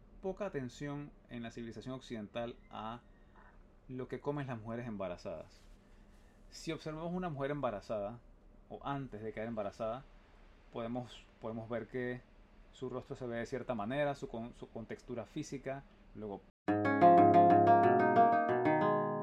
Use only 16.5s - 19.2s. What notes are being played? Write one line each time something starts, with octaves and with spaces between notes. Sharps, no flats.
G#2
C#4
F3
G#2
F3
G#2
A#3
B2
D#4
A#3
D#4
B2
D#3
G#3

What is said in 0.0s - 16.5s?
poca atención en la civilización occidental a lo que comen las mujeres embarazadas. Si observamos una mujer embarazada, o antes de quedar embarazada, podemos, podemos ver que su rostro se ve de cierta manera, su, su contextura física, luego